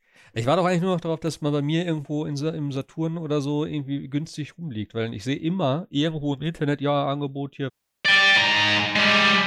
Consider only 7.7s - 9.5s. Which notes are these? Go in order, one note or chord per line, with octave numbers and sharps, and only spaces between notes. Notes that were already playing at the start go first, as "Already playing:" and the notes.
D5 G5
G#2 A#5
G3 G#3